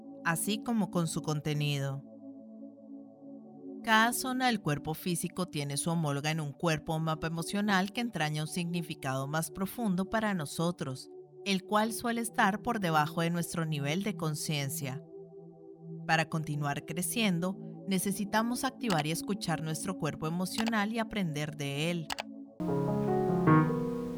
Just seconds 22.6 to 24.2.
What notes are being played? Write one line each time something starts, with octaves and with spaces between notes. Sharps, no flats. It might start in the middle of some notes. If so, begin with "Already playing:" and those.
Already playing: F3 D#4
C#3
G#3
F#4
F3
D#3 B3
A#4